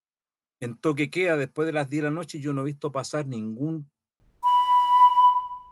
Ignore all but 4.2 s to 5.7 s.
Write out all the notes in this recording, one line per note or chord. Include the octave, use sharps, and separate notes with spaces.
B5